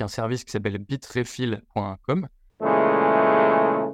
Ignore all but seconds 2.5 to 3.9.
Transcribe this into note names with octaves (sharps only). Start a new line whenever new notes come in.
A#2 C#3 E3 G#3 A3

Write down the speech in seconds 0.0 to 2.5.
y a un service qui s'appelle bitrefill.com,